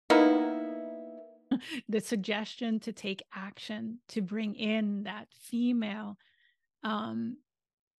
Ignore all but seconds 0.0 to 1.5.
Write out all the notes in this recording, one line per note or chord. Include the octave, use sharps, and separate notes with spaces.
A#3 B3 D#4 E4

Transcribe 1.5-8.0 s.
the suggestion to take action, to bring in that female um,